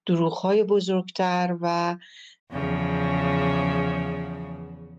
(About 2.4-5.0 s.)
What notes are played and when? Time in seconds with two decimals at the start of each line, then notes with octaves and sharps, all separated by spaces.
2.51 E2 C#3 F3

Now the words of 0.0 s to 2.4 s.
های بزرگتر و